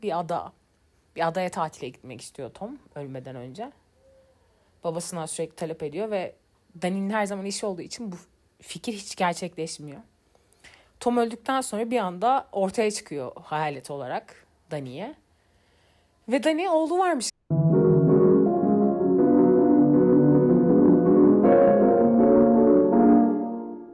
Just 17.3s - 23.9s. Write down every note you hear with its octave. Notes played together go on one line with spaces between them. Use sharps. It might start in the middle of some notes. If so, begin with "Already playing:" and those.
E3
G#3 C#4 F#4 A#4
E3
G#3 C#4 F#4 A#4
G#3
C#4 F4
G#3
C#4 F4
F#3
B3 D4 F4
F#3
B3 D4 F4
D3
F#3 B3
D3
F#3 B3
F3
G#3 B3 D4 F#4
F3
G#3 B3 D4 F#4
G#3
C4 F4 A#4 C#5
G#3
C4 F4 A#4 C#5
A#3
D4 F#4 A4 C#5
A#3
D4 F#4 A4 C#5
G3
A#3 D4 F4 G#4